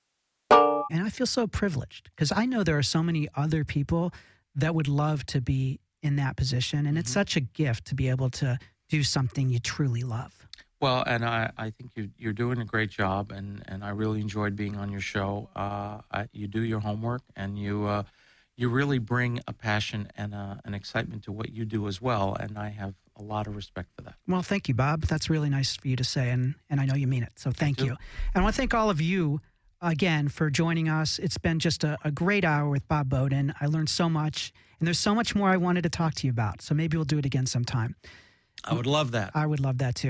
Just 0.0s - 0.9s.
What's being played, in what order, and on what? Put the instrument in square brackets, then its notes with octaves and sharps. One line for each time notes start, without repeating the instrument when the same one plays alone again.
[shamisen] D3 A#4 [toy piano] G#5 A#5 D6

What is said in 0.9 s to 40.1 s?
And I feel so privileged because I know there are so many other people that would love to be in that position. And Mm-hmm. it's such a gift to be able to do something you truly love. Well, and I, I think you, you're doing a great job, and, and I really enjoyed being on your show. Uh, I, you do your homework, and you uh, you really bring a passion and a, an excitement to what you do as well, and I have a lot of respect for that. Well, thank you, Bob. That's really nice for you to say, and and I know you mean it. So thank you. And I want to thank all of you again for joining us. It's been just a, a great hour with Bob Boden. I learned so much, and there's so much more I wanted to talk to you about. So maybe we'll do it again sometime. I would love that. I would love that too.